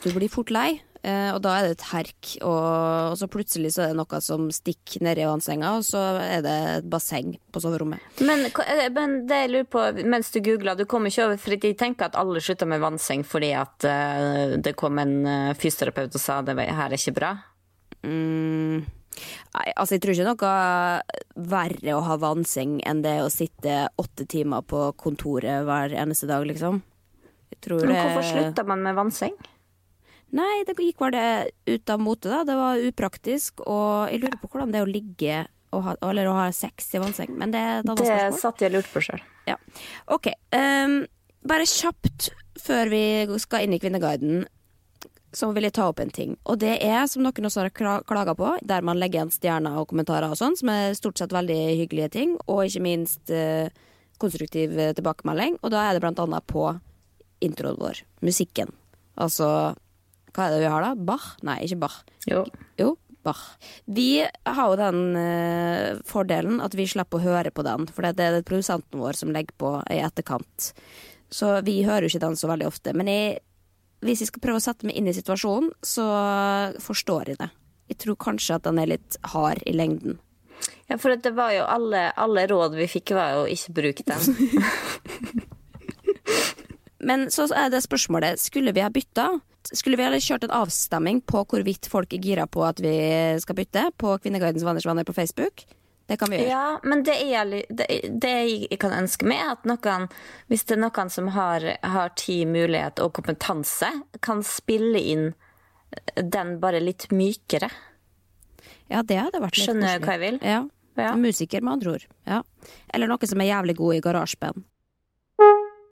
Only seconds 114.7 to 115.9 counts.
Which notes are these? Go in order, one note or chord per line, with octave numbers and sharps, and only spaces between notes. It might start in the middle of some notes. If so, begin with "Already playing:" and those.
G#4